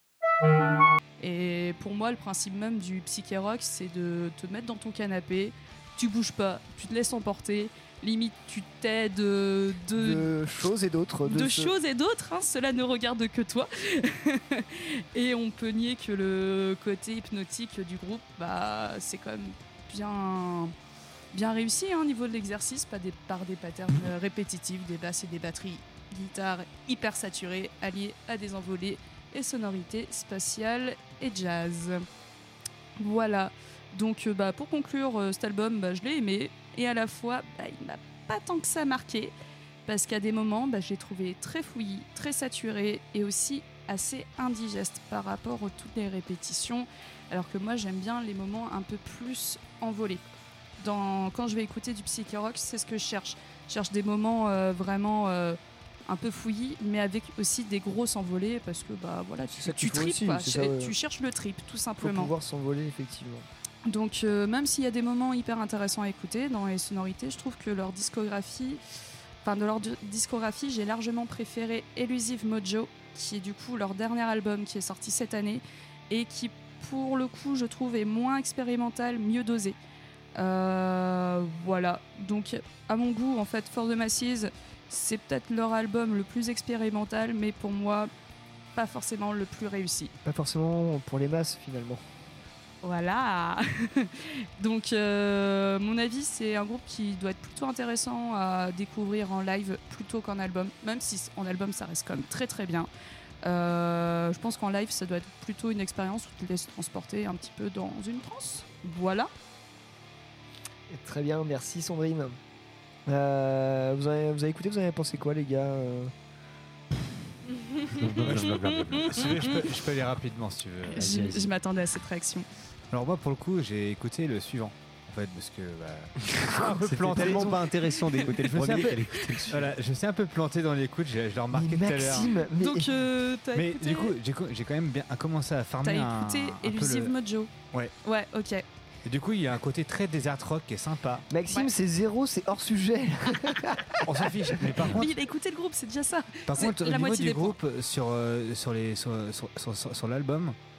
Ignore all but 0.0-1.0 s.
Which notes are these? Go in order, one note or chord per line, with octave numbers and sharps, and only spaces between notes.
E5
D#3
D4
C#6